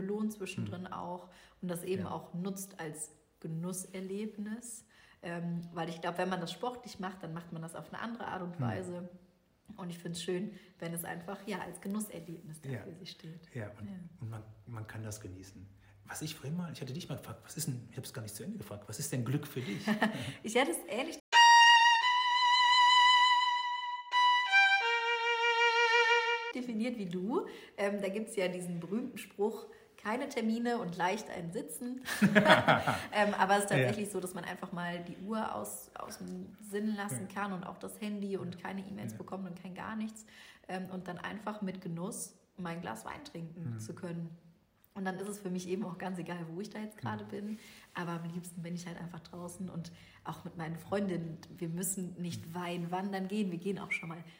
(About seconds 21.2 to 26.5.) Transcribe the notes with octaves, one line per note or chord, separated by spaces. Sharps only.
A#5
B5
B5
G5
A#4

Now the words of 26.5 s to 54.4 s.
definiert wie du. Ähm, da gibt es ja diesen berühmten Spruch, keine Termine und leicht ein Sitzen. ähm, aber es ist tatsächlich ja. so, dass man einfach mal die Uhr aus, aus dem Sinn lassen kann und auch das Handy und keine E-Mails ja. bekommt und kein gar nichts. Ähm, und dann einfach mit Genuss mein Glas Wein trinken mhm. zu können. Und dann ist es für mich eben auch ganz egal, wo ich da jetzt gerade bin. Aber am liebsten bin ich halt einfach draußen und auch mit meinen Freundinnen. Wir müssen nicht Wein wandern gehen. Wir gehen auch schon mal